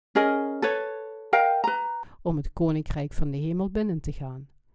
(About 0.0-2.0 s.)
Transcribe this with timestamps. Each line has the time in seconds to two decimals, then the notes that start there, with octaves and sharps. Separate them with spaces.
0.15 C#4 G#4 A#4 D#5
0.62 A4 B4 C#5
1.33 A#4 D#5 F5 G5
1.64 B4 A#5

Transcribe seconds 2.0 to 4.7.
om het koninkrijk van de hemel binnen te gaan.